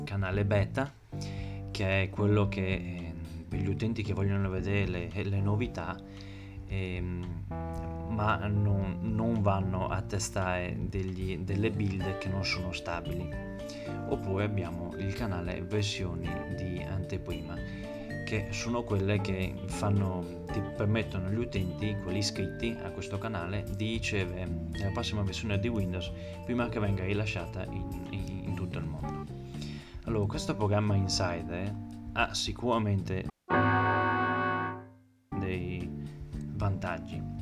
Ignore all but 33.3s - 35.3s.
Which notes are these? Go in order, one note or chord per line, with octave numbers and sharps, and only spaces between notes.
G#1 E2 F#4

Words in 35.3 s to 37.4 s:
dei vantaggi.